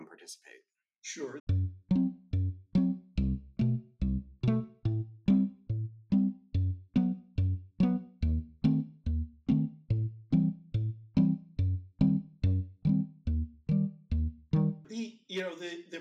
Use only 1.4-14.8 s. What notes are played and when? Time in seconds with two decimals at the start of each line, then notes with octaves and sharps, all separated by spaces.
1.49 F#2
1.91 F#3 C4
2.33 F#2
2.75 F#3 C4
3.17 C2
3.59 B2 A3
4.01 C2
4.43 B2 A3
4.85 A2
5.28 G3 C4
5.69 A2
6.12 G3 C4
6.54 F#2
6.96 F#3 B3
7.38 F#2
7.80 F#3 B3
8.22 D#2
8.64 D#3 A3 C4
9.06 D#2
9.49 D#3 A3 C4
9.90 A2
10.32 E3 G3 C4
10.74 A2
11.17 E3 G3 C4
11.59 F#2
12.01 D#3 G3 C4
12.43 F#2
12.85 D#3 G3 C4
13.27 D#2
13.69 D#3 G3
14.11 D#2
14.53 D#3 G3